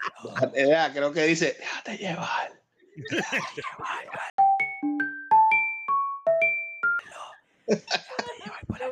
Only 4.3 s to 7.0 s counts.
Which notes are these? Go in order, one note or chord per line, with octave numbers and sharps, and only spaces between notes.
G5
C#7
D4
G6
A5
D7
C#6
E5
D7
F6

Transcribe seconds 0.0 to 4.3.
Era, creo que dice, déjate llevar.